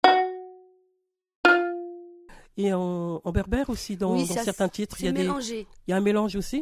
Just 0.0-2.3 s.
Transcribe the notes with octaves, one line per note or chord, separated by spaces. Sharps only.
F#4
F4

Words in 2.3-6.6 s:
et, en, berbère aussi dans, certains titres. Il y a mélangé. Il y a un mélange aussi?